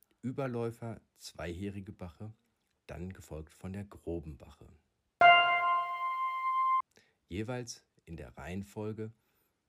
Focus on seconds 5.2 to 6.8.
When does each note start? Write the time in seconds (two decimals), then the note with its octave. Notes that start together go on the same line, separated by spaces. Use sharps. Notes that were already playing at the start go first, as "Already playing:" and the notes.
5.21 F5 C6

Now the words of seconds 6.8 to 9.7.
Jeweils in der Reihenfolge